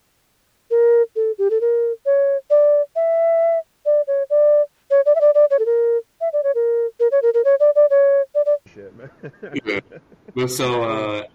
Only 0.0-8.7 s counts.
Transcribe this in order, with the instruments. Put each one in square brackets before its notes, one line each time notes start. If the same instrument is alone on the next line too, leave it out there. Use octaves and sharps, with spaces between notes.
[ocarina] A#4
A4
G4
A4
A#4
C#5
D5
E5
D5
C#5
D5
C#5
D5
E5
D5
D5
C#5
A4
A#4
E5
D5
C#5
A#4
A#4
C#5
A#4
A#4
C#5
D5
D5
C#5
D5
D5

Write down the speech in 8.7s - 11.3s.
shit, man. But so uh,